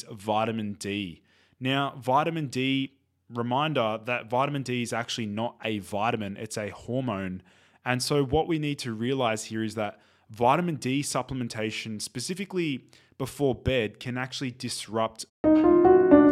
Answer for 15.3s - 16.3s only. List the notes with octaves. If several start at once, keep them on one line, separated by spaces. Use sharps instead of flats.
D#4
F4
F#4
D4